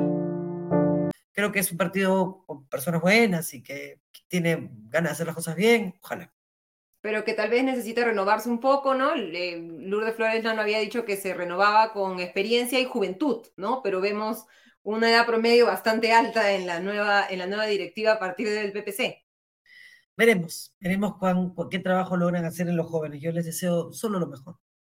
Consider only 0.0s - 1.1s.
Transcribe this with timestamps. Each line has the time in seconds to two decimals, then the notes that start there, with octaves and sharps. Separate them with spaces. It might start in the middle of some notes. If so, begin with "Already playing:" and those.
Already playing: D3 F3 D4
0.71 D3 F3 D4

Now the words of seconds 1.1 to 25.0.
Creo que es un partido con personas buenas y que, que tiene ganas de hacer las cosas bien. Ojalá. Pero que tal vez necesita renovarse un poco, ¿no? Lourdes Flores no había dicho que se renovaba con experiencia y juventud, ¿no? Pero vemos una edad promedio bastante alta en la nueva, en la nueva directiva a partir del PPC. Veremos, veremos cuán, qué trabajo logran hacer en los jóvenes. Yo les deseo solo lo mejor.